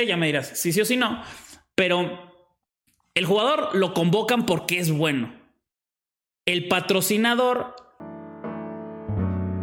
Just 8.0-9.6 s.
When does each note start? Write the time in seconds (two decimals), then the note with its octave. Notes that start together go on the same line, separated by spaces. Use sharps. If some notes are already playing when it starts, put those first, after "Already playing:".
Already playing: F#2 E3 A3 D4
8.44 F#2 E3 A3 D4
9.09 G#2
9.17 F#2 B2 F#3 A3 D4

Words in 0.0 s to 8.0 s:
ya me dirás, sí, sí o sí no, pero el jugador lo convocan porque es bueno. El patrocinador